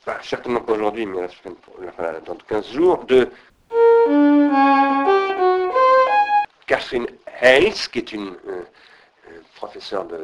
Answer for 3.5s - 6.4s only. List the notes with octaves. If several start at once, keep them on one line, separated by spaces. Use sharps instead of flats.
A#4
D4
C#4
G4
F#4
C5
G#5